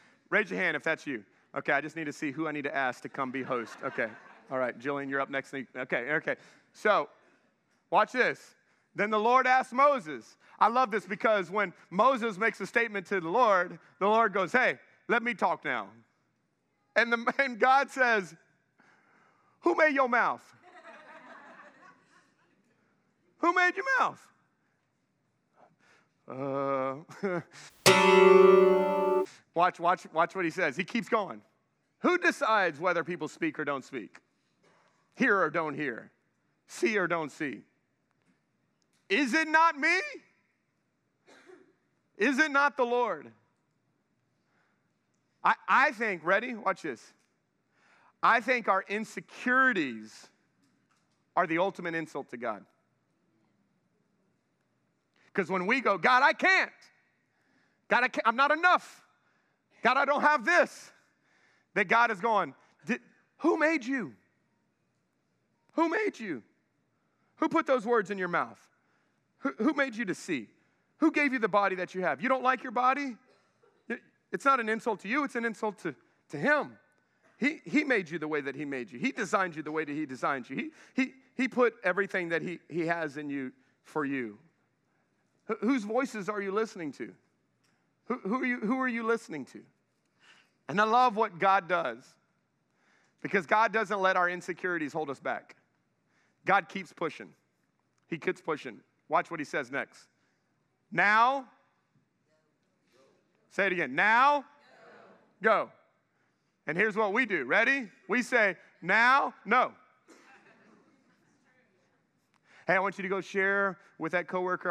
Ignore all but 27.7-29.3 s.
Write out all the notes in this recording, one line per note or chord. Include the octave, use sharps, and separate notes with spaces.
F#3 G3 D4